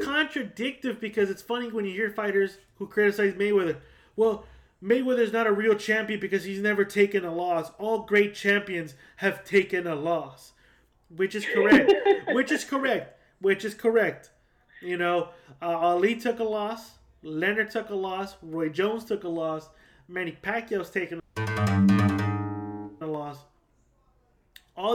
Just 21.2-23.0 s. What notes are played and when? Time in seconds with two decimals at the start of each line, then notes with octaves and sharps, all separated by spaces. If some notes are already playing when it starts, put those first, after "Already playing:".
21.37 A2
21.47 A2
21.57 G#2
21.67 G2
21.89 A2
21.99 G#2
22.09 G2
22.19 G#2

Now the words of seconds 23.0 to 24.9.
a loss. All